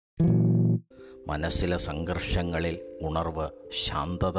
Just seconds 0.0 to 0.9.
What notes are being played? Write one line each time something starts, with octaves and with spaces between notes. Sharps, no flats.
A#2 E3 F#3